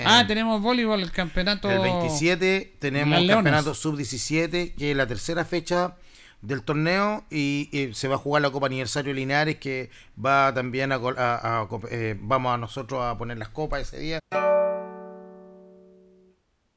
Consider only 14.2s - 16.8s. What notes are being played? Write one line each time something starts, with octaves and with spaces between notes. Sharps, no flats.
F#3 A3 D5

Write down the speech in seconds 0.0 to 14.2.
Ah, tenemos voleibol, el campeonato... El 27 tenemos el campeonato sub-17, que es la tercera fecha del torneo y, y se va a jugar la Copa Aniversario Linares que va también a, a- a eh, vamos a nosotros a poner las copas ese día